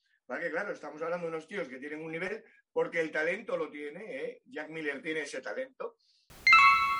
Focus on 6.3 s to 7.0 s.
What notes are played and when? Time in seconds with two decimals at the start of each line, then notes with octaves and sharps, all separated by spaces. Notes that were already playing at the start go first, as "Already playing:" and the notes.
6.47 C7
6.53 E6
6.59 C#6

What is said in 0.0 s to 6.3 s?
Para que, claro, estamos hablando de unos tíos que tienen un nivel porque el talento lo tiene, ¿eh? Jack Miller tiene ese talento,